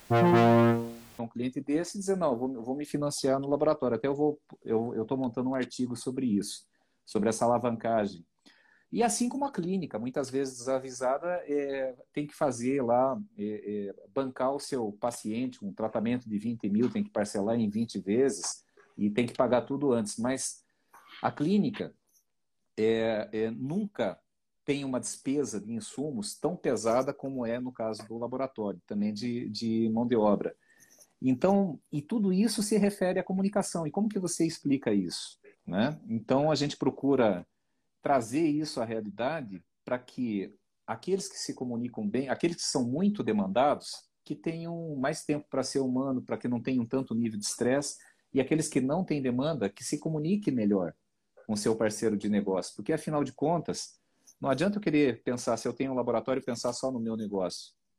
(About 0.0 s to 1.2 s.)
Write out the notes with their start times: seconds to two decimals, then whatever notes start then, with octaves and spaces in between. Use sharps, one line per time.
0.10 A#2
0.21 F3
0.32 A#2